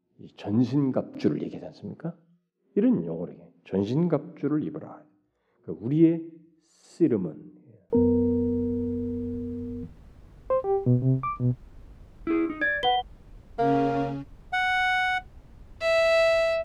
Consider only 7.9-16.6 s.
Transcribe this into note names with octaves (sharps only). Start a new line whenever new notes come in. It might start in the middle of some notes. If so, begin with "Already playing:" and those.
F#2 B3 A#4
C5
G4
B2
C3
D6
B2
E4 G#4
D#4
D5 G#6
B4 F#5 G7
C#3 A#3 C#4
F#5
E5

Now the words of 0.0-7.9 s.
전신갑주를 얘기하지 않습니까? 이런 용어를 전신갑주를 입어라. 그러니까 우리의 씨름은